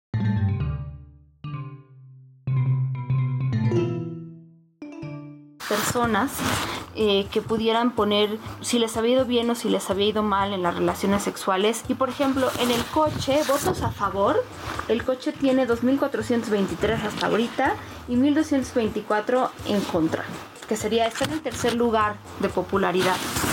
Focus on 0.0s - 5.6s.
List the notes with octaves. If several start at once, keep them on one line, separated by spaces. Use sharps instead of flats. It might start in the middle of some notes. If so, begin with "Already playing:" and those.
A2 A3
G3
A2 A3
G2 G3
C3
D2 D3
D3
C3
C3
B2
C3
B2
C3
B2
C3
A2 A3
B2 B3
F4
E3 E4
D4
E4
D3 D4